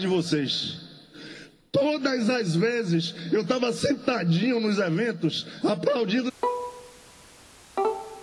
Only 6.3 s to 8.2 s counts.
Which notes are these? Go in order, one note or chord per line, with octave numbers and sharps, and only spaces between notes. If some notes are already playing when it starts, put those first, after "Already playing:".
B4
G4
A4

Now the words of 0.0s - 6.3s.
de vocês. Todas as vezes eu estava sentadinho nos eventos, aplaudindo